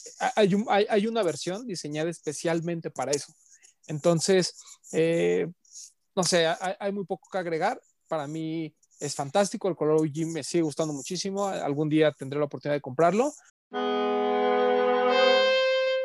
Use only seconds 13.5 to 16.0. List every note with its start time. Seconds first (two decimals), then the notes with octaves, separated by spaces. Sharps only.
13.74 G#3 B3
15.10 C5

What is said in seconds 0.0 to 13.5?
hay, hay, una versión diseñada especialmente para eso. Entonces, eh, no sé, hay, muy poco que agregar. Para mí es fantástico, el color OG me sigue gustando muchísimo. Algún día tendré la oportunidad de comprarlo.